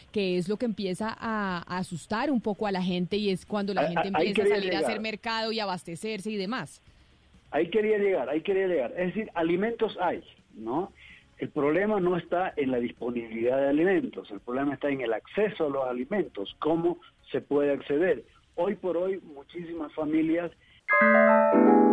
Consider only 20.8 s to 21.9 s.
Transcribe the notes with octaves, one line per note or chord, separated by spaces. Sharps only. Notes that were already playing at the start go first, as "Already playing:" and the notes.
D5 C6 D#6 G#6 C7
A3 D5 D#6 F#6 G6 B6
D5 E5 F#5
A5 E6
A3 B3 D4 E4 G4 B4
G#4 F#5 G#5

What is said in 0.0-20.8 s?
que es lo que empieza a, a asustar un poco a la gente y es cuando la gente a- empieza a salir a hacer mercado y abastecerse y demás? Ahí quería llegar, ahí quería llegar. Es decir, alimentos hay, ¿no? El problema no está en la disponibilidad de alimentos, el problema está en el acceso a los alimentos, cómo se puede acceder. Hoy por hoy, muchísimas familias